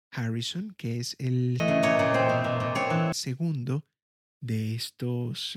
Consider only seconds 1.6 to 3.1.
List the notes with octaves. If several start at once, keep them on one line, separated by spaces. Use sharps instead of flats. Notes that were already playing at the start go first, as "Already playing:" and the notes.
Already playing: E3 A3 D#5
C#3
A#2 C#5
A#2
C4 C5
B2
A#2
A#2
C4 C#5
E3